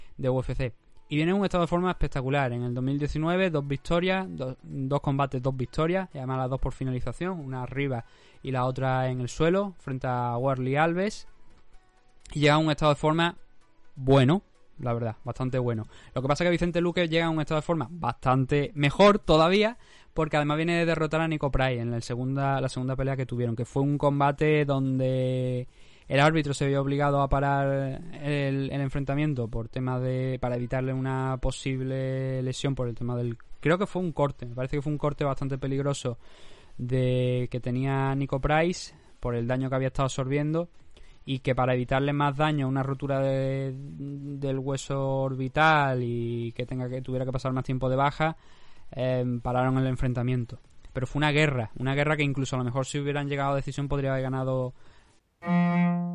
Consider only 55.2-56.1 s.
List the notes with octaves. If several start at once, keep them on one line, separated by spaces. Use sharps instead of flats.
F3